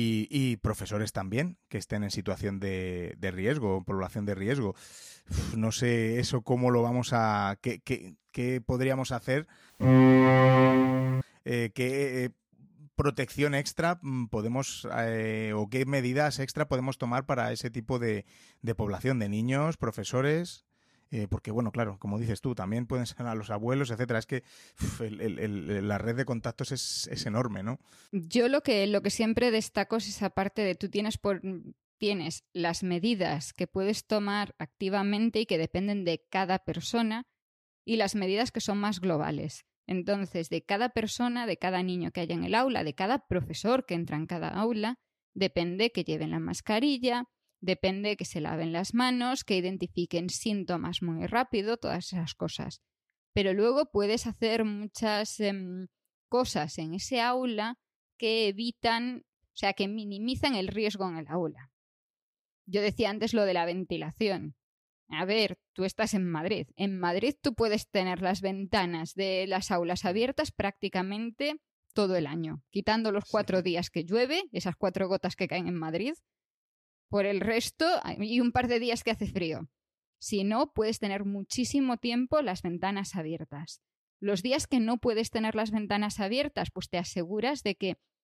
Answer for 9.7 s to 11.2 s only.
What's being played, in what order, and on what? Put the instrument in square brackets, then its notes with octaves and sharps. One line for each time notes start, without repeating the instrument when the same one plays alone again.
[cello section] C3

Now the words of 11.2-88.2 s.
eh, qué eh, protección extra podemos eh, o qué medidas extra podemos tomar para ese tipo de población de niños, profesores. Eh, porque bueno, claro, como dices tú, también pueden ser a los abuelos, etcétera. Es que la red de contactos es, enorme, ¿no? Yo lo que, lo que siempre destaco es esa parte de tú tienes por tienes las medidas que puedes tomar activamente y que dependen de cada persona y las medidas que son más globales. Entonces, de cada persona, de cada niño que haya en el aula, de cada profesor que entra en cada aula, depende que lleven la mascarilla, Depende que se laven las manos, que identifiquen síntomas muy rápido, todas esas cosas. Pero luego puedes hacer muchas em, cosas en ese aula que evitan, o sea, que minimizan el riesgo en el aula. Yo decía antes lo de la ventilación. A ver, tú estás en Madrid. En Madrid tú puedes tener las ventanas de las aulas abiertas prácticamente todo el año, quitando los cuatro días que llueve, esas cuatro gotas que caen en Madrid, por el resto, y un par de días que hace frío. Si no, puedes tener muchísimo tiempo las ventanas abiertas. Los días que no puedes tener las ventanas abiertas, pues te aseguras de que